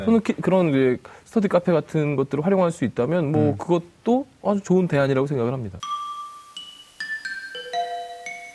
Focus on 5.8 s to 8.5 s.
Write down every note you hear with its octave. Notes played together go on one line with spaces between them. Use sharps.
D6
F#7
A6
G6
B4
F5
C#7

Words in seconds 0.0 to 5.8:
저는 키- 그런 이제 스터디 카페 같은 것들을 활용할 수 있다면 뭐 그것도 아주 좋은 대안이라고 생각을 합니다.